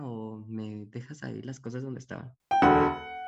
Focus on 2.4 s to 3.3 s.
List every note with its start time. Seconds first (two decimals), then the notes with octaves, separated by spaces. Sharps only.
2.51 G5
2.62 E1 D2 D3 F#5